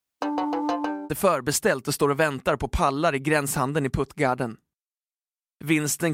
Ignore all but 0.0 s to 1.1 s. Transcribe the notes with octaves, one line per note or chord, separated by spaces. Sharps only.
G3 D4
F#3
E3
F3
G3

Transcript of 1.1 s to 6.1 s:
är förbeställt och står och väntar på pallar i gränshandeln i Puttgarden. Vinsten